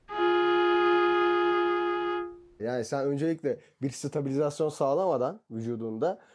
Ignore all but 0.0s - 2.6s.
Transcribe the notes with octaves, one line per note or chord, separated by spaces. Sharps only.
F4 G#4